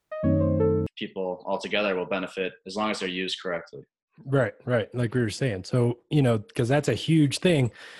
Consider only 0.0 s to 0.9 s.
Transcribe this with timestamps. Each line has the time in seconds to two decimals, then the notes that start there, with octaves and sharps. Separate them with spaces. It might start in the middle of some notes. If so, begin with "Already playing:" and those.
0.11 D#5
0.23 F#2 D#3 A3 C4 D#4 C#5
0.40 C5
0.60 A4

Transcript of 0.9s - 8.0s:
people altogether will benefit as long as they're used correctly Right, right. Like we were saying. So, you know, because that's a huge thing